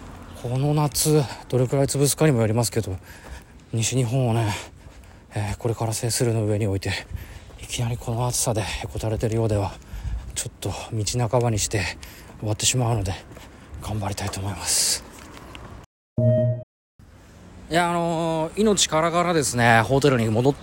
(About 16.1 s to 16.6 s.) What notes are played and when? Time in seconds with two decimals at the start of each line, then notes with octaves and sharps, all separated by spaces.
16.18 A#2 D#5
16.38 A#2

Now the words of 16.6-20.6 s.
いやあのー、命からがらですねホテルに戻っ